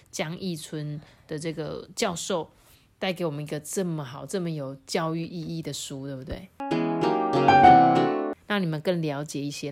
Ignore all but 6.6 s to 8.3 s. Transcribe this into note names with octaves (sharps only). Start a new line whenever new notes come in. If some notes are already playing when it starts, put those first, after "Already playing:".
Already playing: C#4
E3 G#3 B3
F#3 A#3 D#4 G4
C#3 F#3 A#3
G5
C3 E3 G3 C4 F#5
A3 D4 F#4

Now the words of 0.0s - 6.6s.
江义春的这个教授带给我们一个这么好、这么有教育意义的书，对不对？